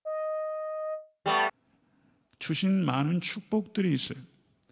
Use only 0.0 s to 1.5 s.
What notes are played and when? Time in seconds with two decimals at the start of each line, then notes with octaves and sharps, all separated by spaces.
0.05 D#5
1.26 G3 A3 B3 G5